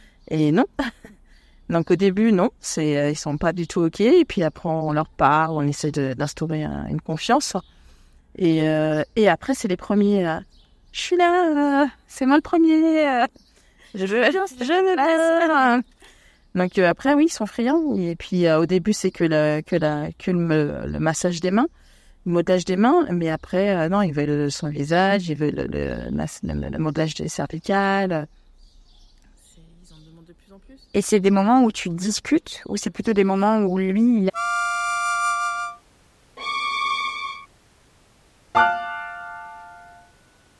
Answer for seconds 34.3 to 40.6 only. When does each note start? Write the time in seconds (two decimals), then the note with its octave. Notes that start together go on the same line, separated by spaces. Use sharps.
34.36 F5 D6
36.41 C#6 D6
38.55 F5 A5 D6 F6 F#6